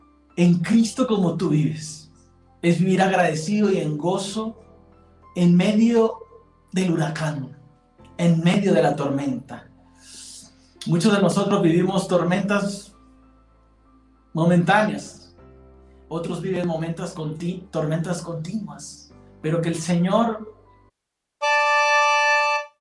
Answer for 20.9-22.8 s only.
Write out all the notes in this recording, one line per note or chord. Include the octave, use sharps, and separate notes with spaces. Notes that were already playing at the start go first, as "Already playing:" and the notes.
D5 A5 D6